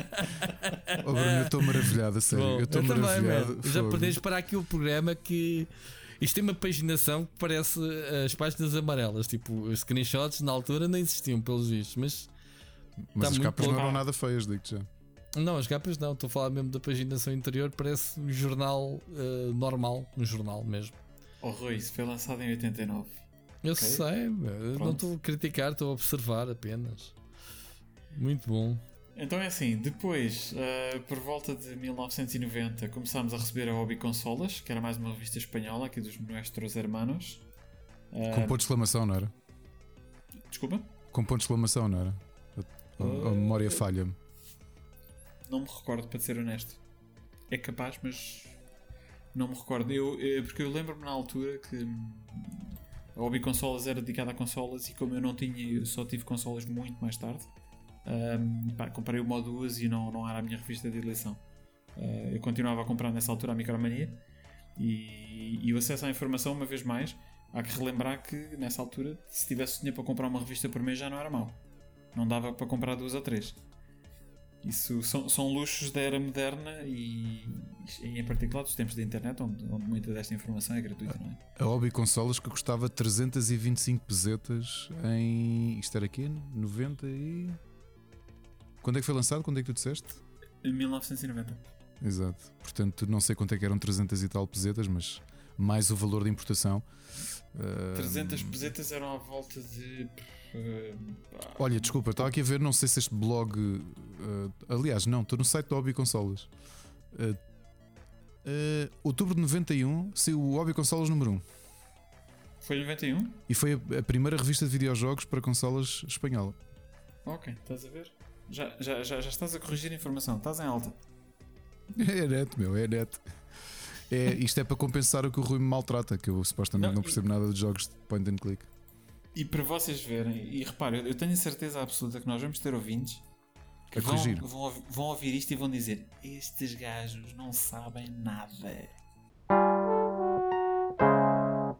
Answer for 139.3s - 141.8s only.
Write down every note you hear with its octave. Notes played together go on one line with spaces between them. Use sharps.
G3 F4 G#5
A4
F#4
A#5
C#3 G#3 C5 E5